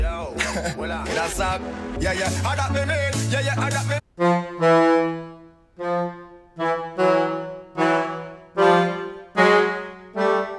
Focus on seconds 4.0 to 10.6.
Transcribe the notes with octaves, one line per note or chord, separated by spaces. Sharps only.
F3
E3
F3
E3
E3 F#3
E3 F#3
F3 G3
F#3 G#3
G3 A3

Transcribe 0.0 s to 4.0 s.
Yo, uh, that's up. Yeah, yeah, I that me mean. Yeah, yeah, I that me